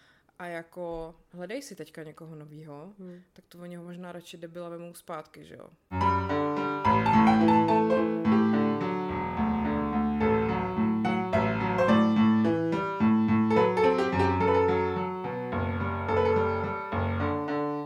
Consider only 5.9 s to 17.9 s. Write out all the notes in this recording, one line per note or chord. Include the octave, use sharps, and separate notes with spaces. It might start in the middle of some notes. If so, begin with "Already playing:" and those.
Already playing: F#2
G3 B5
D3
G3
A1 B5
A5
A2
G5
E3
A5
A3 A5
C5
E3
A2
G4
D3
F#3
E1
D2
D3
D2
A1 A4
F#3
A2
F#3 F#5
A1 E5
F#3
C5
A2 D5
A2
E3
G3
A2
A2
A4
F#3 B4
A4
C4
G4
F#2
G4
F#2 A4
B4
A4
F#3
F#3
B2
F#1
G3
F#1 A4
B4
A4
G3
G3
F#1
D3
D3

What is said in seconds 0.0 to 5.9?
a jako hledej si teďka někoho novýho, hmm. tak to oni ho možná radši debila vemou zpátky, že jo.